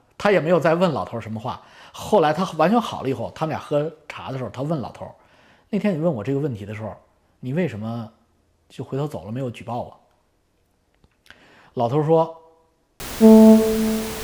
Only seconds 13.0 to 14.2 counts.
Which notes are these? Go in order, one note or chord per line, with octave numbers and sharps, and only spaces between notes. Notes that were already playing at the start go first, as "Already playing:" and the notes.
A3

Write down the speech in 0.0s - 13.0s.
他也没有再问老头什么话。后来他完全好了以后，他们俩喝茶的时候，他问老头：“那天你问我这个问题的时候，你为什么就回头走了，没有举报我？”老头说